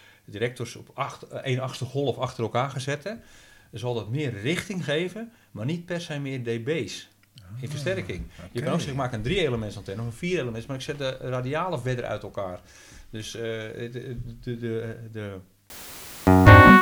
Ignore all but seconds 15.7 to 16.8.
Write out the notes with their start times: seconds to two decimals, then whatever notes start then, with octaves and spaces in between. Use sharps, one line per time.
16.27 F#2
16.47 F2 G#2 C4 D4 D#4 F#4
16.65 G3 G#3 B3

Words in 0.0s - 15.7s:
directors op acht, één achtste golf achter elkaar ga zetten, zal dat meer richting geven, maar niet per se meer dB's in versterking. Je kan ook zeggen, ik maak een drie elements antenne of een vier elements, maar ik zet de radialen verder uit elkaar. Dus eh, de, de, de, de,